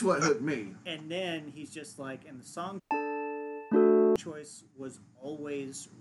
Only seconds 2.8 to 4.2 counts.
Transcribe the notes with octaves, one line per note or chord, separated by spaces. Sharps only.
D4 A4 A5
A3 D4 F#4 A4